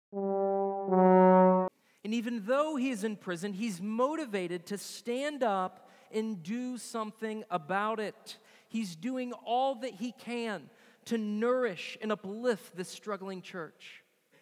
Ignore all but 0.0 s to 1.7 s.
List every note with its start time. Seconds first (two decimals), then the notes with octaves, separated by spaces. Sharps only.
0.13 G3
0.88 F#3